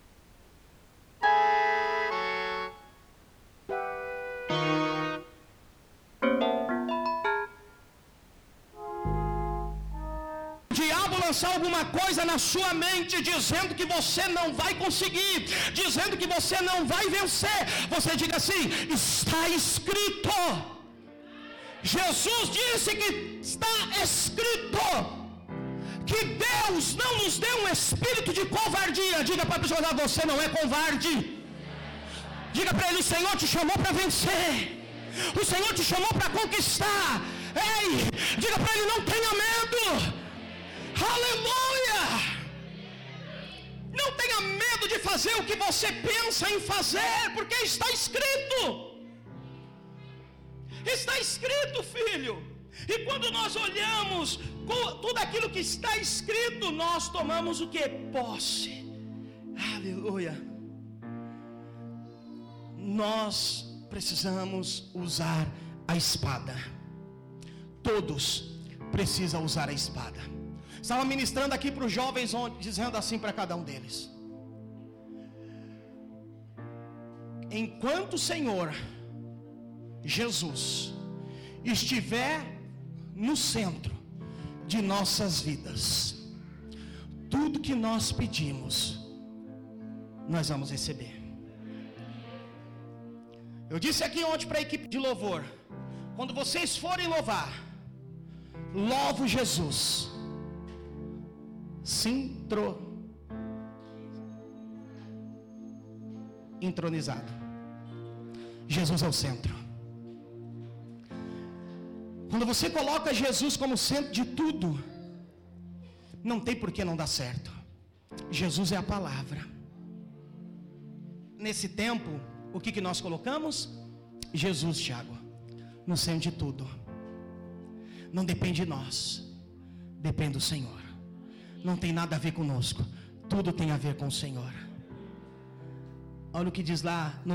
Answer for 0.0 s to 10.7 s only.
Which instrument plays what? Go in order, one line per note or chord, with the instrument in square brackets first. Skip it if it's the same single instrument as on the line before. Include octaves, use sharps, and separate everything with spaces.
[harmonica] A3 G#4 B5 [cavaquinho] G#5
[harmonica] F#3 A4 C#6
[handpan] G4 E5 F#5 [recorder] B4
[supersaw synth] D#3 C#6 [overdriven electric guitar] D#4 [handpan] F4
[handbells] A#3 B3 C#4 G4 C5 C#5
A#4 E5 F#5 A5
B3 F4
E5 B5
B5
G#4 A5 A#5 F6 G#6
[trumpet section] F4 G#4
[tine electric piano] G#1
[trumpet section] D#4 A5